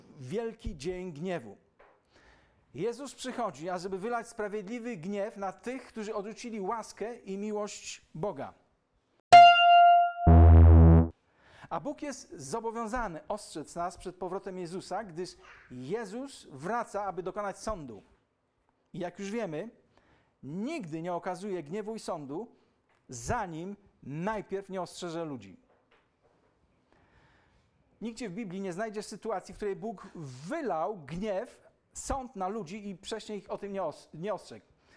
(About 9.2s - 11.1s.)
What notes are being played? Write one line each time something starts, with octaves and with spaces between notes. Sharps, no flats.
F5
E2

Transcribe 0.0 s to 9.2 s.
wielki dzień gniewu. Jezus przychodzi, ażeby wylać sprawiedliwy gniew na tych, którzy odrzucili łaskę i miłość Boga.